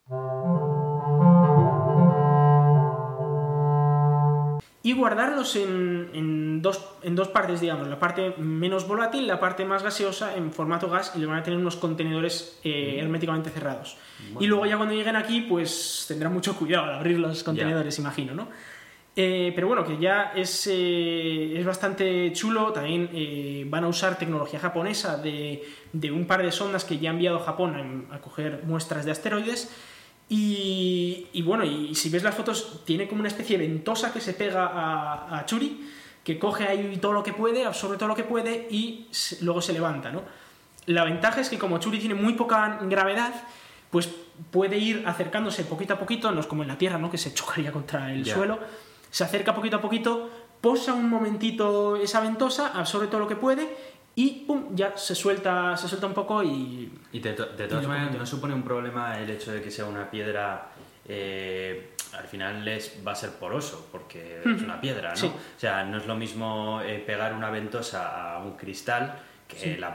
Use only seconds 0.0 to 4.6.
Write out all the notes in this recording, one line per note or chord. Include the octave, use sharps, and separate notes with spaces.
C3
F3
D3
D3
F3
D3
A#2
C3
D3
F3
D3
C3
D3